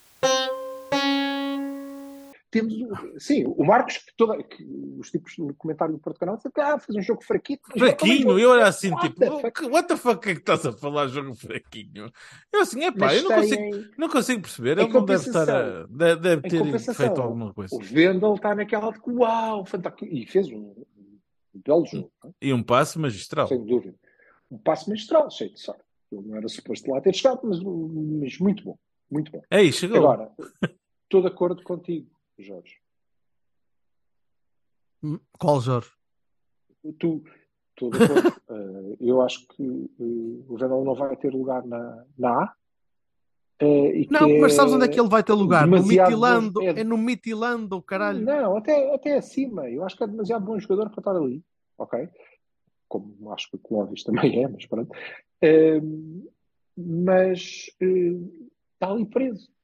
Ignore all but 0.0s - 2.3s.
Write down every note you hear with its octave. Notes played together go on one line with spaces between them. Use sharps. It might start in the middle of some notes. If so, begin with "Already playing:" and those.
C4
C#4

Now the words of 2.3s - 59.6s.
Temos, sim, o Marcos, que, toda, que os tipos no comentário do Porto Canal disseram que ah, fez um jogo fraquinho. mas Fraquinho, eu era assim, What tipo, the fuck? que- what the fuck é que estás a falar jogo fraquinho? Eu assim, é pá, eu não consigo, não consigo perceber, ele não deve estar a, deve, ter feito alguma coisa. O Vendel está naquela de que uau, fantástico. E fez um, um belo jogo, é? E um passe magistral. sem dúvida. Um passo magistral, cheio de sorte. Ele não era suposto lá ter chegado, mas, mas muito bom. Muito bom. Ei, chegou. Agora, estou de acordo contigo, Jorge. Hum, Qual Jorge? Tu, estou de acordo. Eh, eu acho que eh, o Vendel não vai ter lugar na, na A. e Não, mas sabes onde é que ele vai ter lugar? No Mitilando. bom- é- É no Mitilando, caralho. Não, até, até acima. Eu acho que é demasiado bom jogador para estar ali. Ok? como acho que o Clóvis também é, mas pronto. Ehm, mas eh, está ali preso.